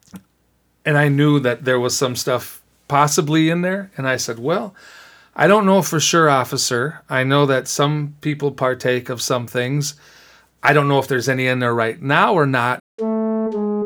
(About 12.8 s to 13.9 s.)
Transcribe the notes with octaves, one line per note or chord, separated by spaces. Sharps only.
A3
G#3